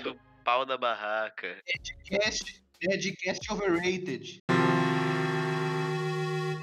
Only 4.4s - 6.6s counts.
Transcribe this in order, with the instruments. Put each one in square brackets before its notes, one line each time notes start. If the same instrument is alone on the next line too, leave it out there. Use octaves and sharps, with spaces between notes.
[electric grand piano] C3 F3 C6 [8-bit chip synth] D#3 F#4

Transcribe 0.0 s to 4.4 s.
Dando pau da barraca. Nerdcast, Nerdcast overrated.